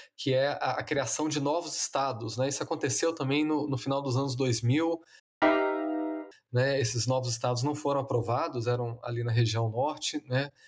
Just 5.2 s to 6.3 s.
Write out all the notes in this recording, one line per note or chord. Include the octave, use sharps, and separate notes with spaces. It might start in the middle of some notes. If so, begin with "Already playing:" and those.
D#4 G4 B4 E5 F5 A#5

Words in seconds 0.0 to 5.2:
que é a, a, criação de novos estados. Né? Isso aconteceu também no, no final dos anos 2000,